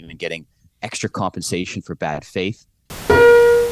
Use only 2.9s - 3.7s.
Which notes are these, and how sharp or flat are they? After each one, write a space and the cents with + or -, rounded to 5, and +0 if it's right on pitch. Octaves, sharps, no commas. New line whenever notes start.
A#4 +30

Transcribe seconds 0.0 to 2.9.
even getting extra compensation for bad faith.